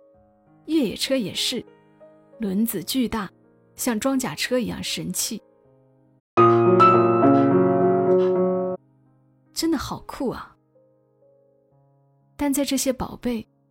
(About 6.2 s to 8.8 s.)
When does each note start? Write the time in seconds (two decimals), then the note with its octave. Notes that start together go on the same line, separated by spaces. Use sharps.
6.37 A#2 D#6
6.65 F#3
6.80 E6
6.94 A#2
7.22 C#3
7.51 F#3
7.79 F#3
8.07 F#3
8.35 F#3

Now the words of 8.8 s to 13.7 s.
真的好酷啊！但在这些宝贝